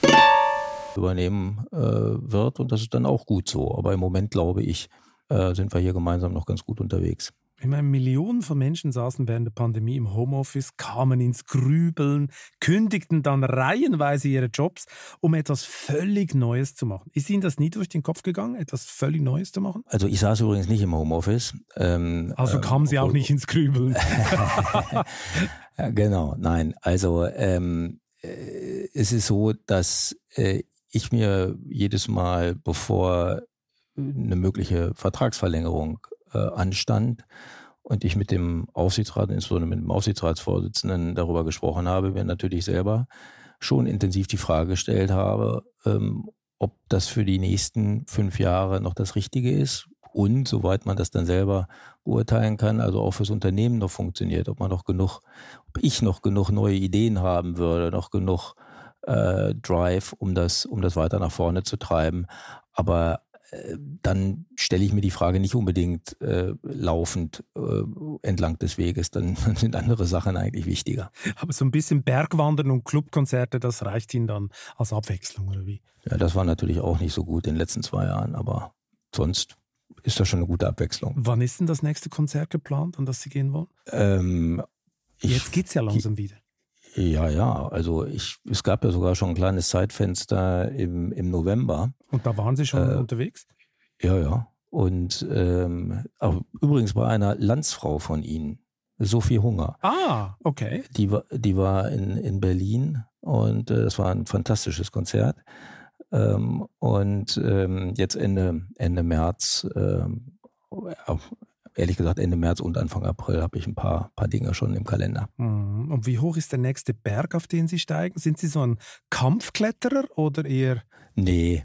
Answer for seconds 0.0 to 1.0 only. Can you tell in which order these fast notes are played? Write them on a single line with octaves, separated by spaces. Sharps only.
C#5 D5 A5 A#5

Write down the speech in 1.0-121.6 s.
übernehmen äh, wird und das ist dann auch gut so. Aber im Moment glaube ich, äh, sind wir hier gemeinsam noch ganz gut unterwegs. Ich meine, Millionen von Menschen saßen während der Pandemie im Homeoffice, kamen ins Grübeln, kündigten dann reihenweise ihre Jobs, um etwas völlig Neues zu machen. Ist Ihnen das nie durch den Kopf gegangen, etwas völlig Neues zu machen? Also ich saß übrigens nicht im Homeoffice. Ähm, also kamen Sie äh, auch nicht ins Grübeln. genau, nein. Also ähm, äh, es ist so, dass äh, ich mir jedes Mal, bevor eine mögliche Vertragsverlängerung äh, anstand und ich mit dem Aufsichtsrat, insbesondere mit dem Aufsichtsratsvorsitzenden darüber gesprochen habe, mir natürlich selber schon intensiv die Frage gestellt habe, ähm, ob das für die nächsten fünf Jahre noch das Richtige ist und, soweit man das dann selber beurteilen kann, also auch fürs Unternehmen noch funktioniert, ob man noch genug, ob ich noch genug neue Ideen haben würde, noch genug äh, Drive, um das, um das weiter nach vorne zu treiben. Aber dann stelle ich mir die Frage nicht unbedingt äh, laufend äh, entlang des Weges, dann sind andere Sachen eigentlich wichtiger. Aber so ein bisschen Bergwandern und Clubkonzerte, das reicht Ihnen dann als Abwechslung oder wie? Ja, das war natürlich auch nicht so gut in den letzten zwei Jahren, aber sonst ist das schon eine gute Abwechslung. Wann ist denn das nächste Konzert geplant, an das Sie gehen wollen? Ähm, Jetzt geht's ja langsam wieder. Ja, ja, also ich, es gab ja sogar schon ein kleines Zeitfenster im, im November. Und da waren Sie schon äh, unterwegs? Ja, ja. Und ähm, auch übrigens bei einer Landsfrau von Ihnen, Sophie Hunger. Ah, okay. Die war, die war in, in Berlin und äh, es war ein fantastisches Konzert. Ähm, und ähm, jetzt Ende, Ende März ähm, ehrlich gesagt Ende März und Anfang April habe ich ein paar, paar Dinge schon im Kalender. Mhm. Und wie hoch ist der nächste Berg, auf den Sie steigen? Sind Sie so ein Kampfkletterer oder eher? Nee,